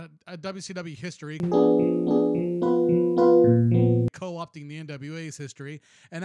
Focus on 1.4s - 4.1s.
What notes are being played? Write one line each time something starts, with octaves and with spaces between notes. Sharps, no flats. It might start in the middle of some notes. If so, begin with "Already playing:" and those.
Already playing: F3
B3 D4 G#4
F3
B3 D4 G#4
F3
B3 F4 B4
F3
B3 F4 B4
A#2
F3 B3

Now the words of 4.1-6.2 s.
co opting the NWA's history, and